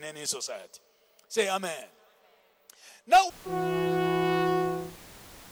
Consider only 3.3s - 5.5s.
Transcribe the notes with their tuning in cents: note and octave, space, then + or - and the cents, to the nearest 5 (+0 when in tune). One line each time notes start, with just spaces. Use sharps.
E3 +25 F#4 -10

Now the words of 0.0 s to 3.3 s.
any society. Say amen. Now,